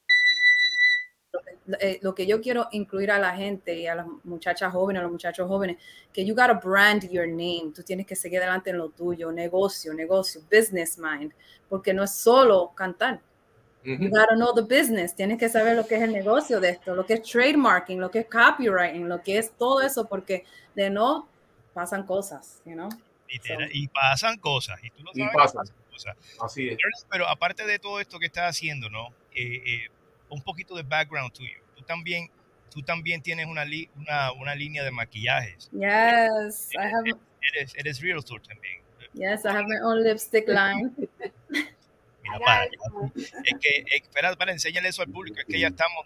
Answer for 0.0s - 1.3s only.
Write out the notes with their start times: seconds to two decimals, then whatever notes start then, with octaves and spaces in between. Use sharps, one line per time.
0.09 B6